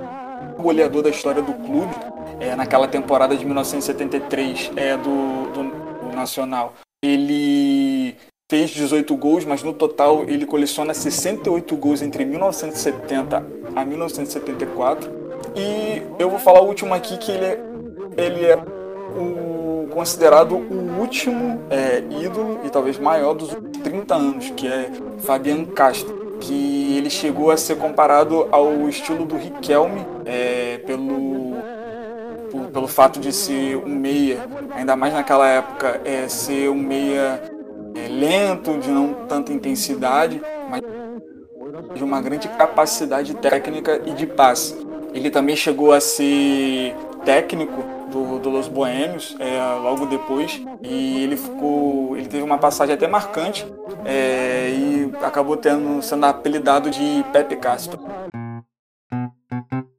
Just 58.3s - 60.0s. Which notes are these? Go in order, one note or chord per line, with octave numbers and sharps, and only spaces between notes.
A#2
B2
B2
C3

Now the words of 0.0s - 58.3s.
goleador da história do clube. É, naquela temporada de 1973 é, do, do, do Nacional. Ele fez 18 gols, mas no total ele coleciona 68 gols entre 1970 a 1974. E eu vou falar o último aqui que ele é, ele é o considerado o último é, ídolo e talvez maior dos 30 anos, que é Fabian Castro, que ele chegou a ser comparado ao estilo do Riquelme é, pelo, por, pelo fato de ser um meia, ainda mais naquela época, é, ser um meia é, lento, de não tanta intensidade, mas de uma grande capacidade técnica e de passe. Ele também chegou a ser técnico do, do Los Boêmios é, logo depois. E ele ficou ele teve uma passagem até marcante é, e acabou tendo sendo apelidado de Pepe Castro.